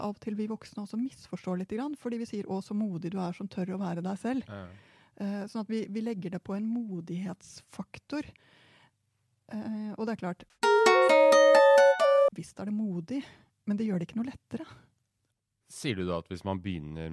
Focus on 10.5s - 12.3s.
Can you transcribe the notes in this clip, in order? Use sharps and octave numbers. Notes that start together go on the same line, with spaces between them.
G#4 A#4
A4
F#4
C5
D#4 C#5
D#5
A5
F#5
C#5 D5 E5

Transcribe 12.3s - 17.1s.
visst er det modig, men det gjør det ikke noe lettere. Sier du da at hvis man begynner